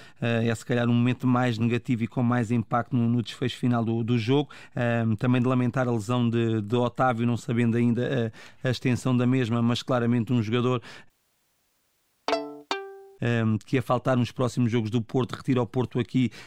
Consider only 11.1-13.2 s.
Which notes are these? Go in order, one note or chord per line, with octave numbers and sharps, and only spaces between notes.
D3 E5
G4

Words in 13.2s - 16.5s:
um, que ia faltar nos próximos jogos do Porto, retira o Porto aqui.